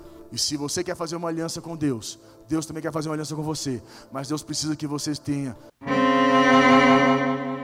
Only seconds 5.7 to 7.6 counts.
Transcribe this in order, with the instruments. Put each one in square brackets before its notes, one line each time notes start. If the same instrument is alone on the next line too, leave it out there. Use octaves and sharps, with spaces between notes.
[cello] C#3 C4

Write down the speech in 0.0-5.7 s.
E se você quer fazer uma aliança com Deus, Deus também quer fazer uma aliança com você. Mas Deus precisa que vocês tenham